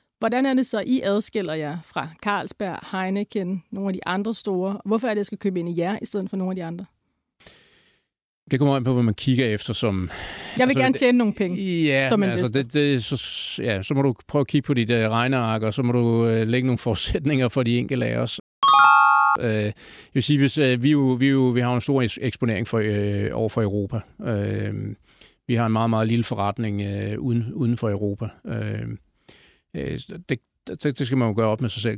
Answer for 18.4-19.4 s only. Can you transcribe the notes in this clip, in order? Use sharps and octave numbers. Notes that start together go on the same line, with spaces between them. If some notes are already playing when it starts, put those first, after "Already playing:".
C#6
D#6
G#5
F6
A5